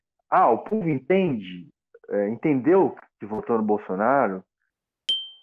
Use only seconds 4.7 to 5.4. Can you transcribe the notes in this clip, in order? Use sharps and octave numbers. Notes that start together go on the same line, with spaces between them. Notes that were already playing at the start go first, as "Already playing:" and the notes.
G7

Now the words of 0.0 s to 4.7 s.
Ah, o povo entende, é, entendeu que votou no Bolsonaro